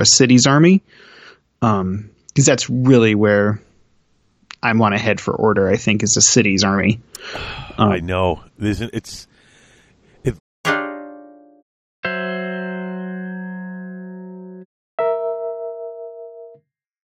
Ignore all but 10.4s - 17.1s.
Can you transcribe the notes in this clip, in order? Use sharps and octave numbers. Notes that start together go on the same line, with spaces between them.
D4 D#4 F4 G4 G#4 C#5
F#3 C5 E5
A#4 E5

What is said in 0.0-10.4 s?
city's army. Um, because that's really where I want to head for order. I think is a city's army. Um, I know. Isn't it's it,